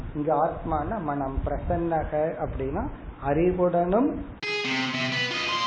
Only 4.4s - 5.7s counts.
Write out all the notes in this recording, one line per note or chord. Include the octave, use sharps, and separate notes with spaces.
G#4
C3
C3
B3
F4 D#5
A#2 C6